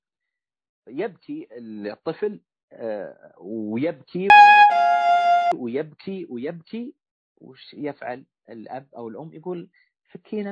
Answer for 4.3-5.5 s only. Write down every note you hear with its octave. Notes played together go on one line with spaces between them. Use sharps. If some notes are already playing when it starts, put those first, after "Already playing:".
Already playing: G#5
F5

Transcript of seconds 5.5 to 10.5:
ويبكي ويبكي وش يفعل الأب أو الأم؟ يقول فكينا